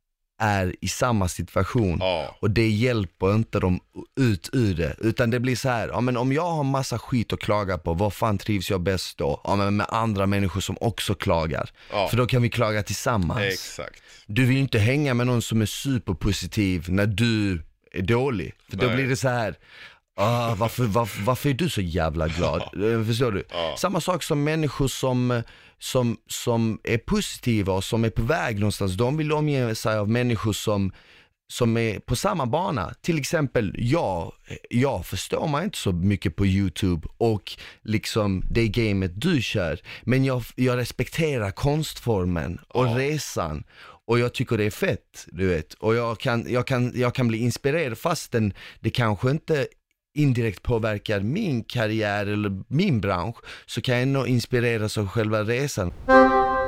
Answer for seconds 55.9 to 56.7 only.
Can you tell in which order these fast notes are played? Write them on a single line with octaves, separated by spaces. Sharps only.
C4 C5 G4